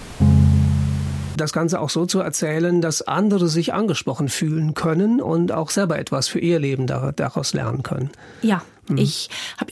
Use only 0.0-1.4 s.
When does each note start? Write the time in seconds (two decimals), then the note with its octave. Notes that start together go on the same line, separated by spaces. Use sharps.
0.20 F2 C#3 G#3